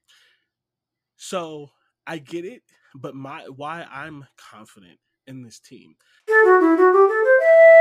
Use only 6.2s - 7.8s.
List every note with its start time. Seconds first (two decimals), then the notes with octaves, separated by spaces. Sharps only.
6.28 A4
6.44 F#4
6.60 E4
6.77 F#4
6.93 G4
7.08 A4
7.24 C5
7.39 E5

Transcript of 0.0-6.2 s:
So I get it, but my why I'm confident in this team